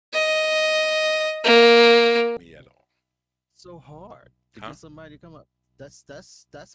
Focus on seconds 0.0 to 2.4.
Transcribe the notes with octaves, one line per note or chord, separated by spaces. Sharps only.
D#5
A#3